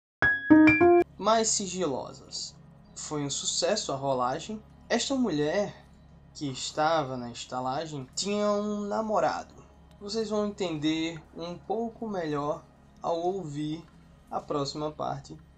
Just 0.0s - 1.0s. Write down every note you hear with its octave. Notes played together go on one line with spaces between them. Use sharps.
G#6
D#4
D7
F4